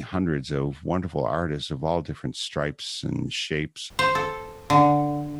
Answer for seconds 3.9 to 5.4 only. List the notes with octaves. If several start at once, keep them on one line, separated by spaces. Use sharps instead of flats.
C5
A4
D3